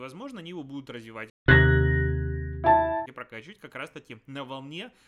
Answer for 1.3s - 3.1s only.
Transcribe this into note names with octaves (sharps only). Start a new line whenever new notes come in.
D#2 C3 F#6 G#6 A#6
E4 A5